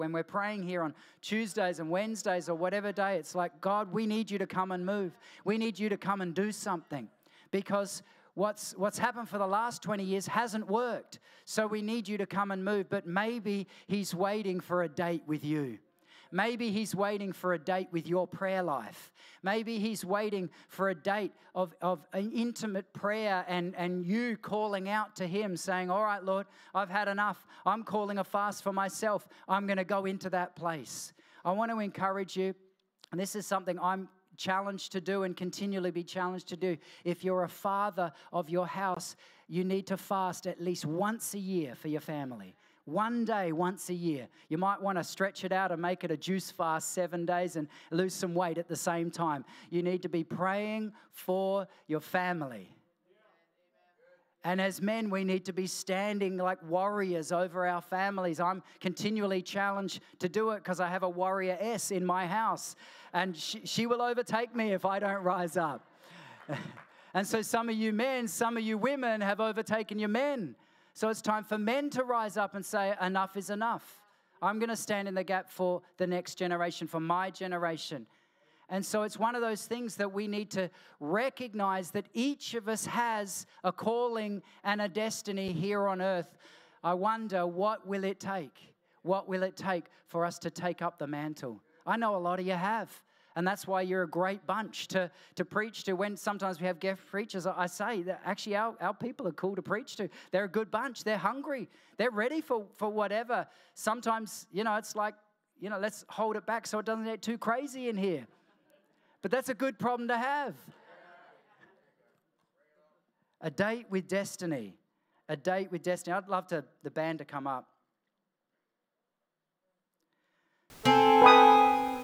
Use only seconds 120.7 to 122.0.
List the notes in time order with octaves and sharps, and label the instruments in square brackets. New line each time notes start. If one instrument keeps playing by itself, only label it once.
[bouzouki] C4 [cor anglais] A4 [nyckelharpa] G#5
[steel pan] B4 G5 D#6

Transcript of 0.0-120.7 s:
When we're praying here on Tuesdays and Wednesdays or whatever day, it's like, God, we need you to come and move. We need you to come and do something because what's, what's happened for the last 20 years hasn't worked. So we need you to come and move. But maybe He's waiting for a date with you. Maybe he's waiting for a date with your prayer life. Maybe he's waiting for a date of, of intimate prayer and, and you calling out to him, saying, All right, Lord, I've had enough. I'm calling a fast for myself. I'm going to go into that place. I want to encourage you, and this is something I'm challenged to do and continually be challenged to do. If you're a father of your house, you need to fast at least once a year for your family. One day, once a year. You might want to stretch it out and make it a juice fast seven days and lose some weight at the same time. You need to be praying for your family. And as men, we need to be standing like warriors over our families. I'm continually challenged to do it because I have a warrior S in my house, and she, she will overtake me if I don't rise up. and so, some of you men, some of you women have overtaken your men. So, it's time for men to rise up and say, Enough is enough. I'm going to stand in the gap for the next generation, for my generation. And so it's one of those things that we need to recognize that each of us has a calling and a destiny here on earth. I wonder what will it take? What will it take for us to take up the mantle? I know a lot of you have. And that's why you're a great bunch to, to preach to. When sometimes we have guest preachers, I say that actually our, our people are cool to preach to. They're a good bunch. They're hungry. They're ready for, for whatever. Sometimes, you know, it's like, you know, let's hold it back so it doesn't get too crazy in here. But that's a good problem to have. A date with destiny. A date with destiny. I'd love to, the band to come up.